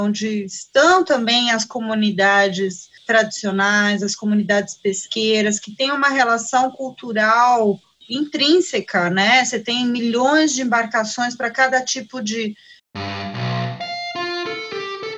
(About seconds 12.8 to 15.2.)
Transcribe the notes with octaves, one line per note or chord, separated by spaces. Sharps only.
G2
B1
F5
F4
A4
G4
A4